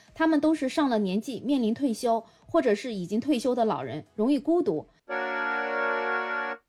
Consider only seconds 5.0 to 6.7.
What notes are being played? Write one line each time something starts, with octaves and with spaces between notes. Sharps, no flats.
A#3 D4 F#4 A#4 C#5 D5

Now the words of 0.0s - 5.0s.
他们都是上了年纪，面临退休，或者是已经退休的老人，容易孤独。